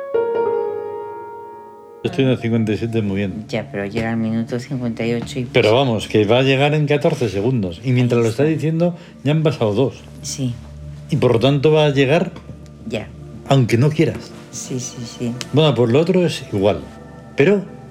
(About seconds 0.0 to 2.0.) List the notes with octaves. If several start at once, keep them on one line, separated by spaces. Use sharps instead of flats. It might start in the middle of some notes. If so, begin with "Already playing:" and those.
Already playing: C#5
A#4
A#4
G#4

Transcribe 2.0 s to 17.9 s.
estoy en el 57 muy bien. Ya, pero llega el minuto 58 y... Pero vamos, que va a llegar en 14 segundos. Y mientras lo está diciendo, ya han pasado dos. Sí, Y por lo tanto va a llegar ya. Aunque no quieras. Sí, sí, sí. Bueno, pues lo otro es igual. Pero,